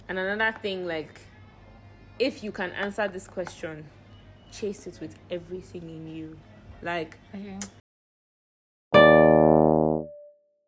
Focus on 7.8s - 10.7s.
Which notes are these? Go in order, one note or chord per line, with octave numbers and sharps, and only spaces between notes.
D#2 D5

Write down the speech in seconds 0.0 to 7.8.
And another thing, like, if you can answer this question, chase it with everything in you. Like, Okay.